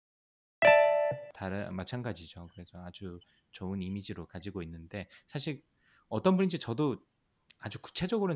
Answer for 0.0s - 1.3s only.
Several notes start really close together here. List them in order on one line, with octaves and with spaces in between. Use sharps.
E5 D5 A5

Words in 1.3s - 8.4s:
다름 마찬가지죠. 그래서 아주 좋은 이미지로 가지고 있는데 사실 어떤 분인지 저도 아주 구체적으로는